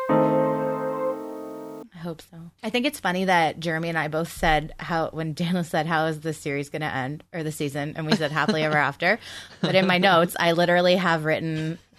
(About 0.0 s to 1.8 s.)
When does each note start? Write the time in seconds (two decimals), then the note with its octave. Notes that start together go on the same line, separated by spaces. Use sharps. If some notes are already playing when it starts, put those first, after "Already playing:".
Already playing: C5
0.09 D#3 A3 C4 D#4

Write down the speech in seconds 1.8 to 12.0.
I hope so. I think it's funny that Jeremy and I both said how when Daniel said how is the series going to end or the season, and we said happily ever after. But in my notes, I literally have written,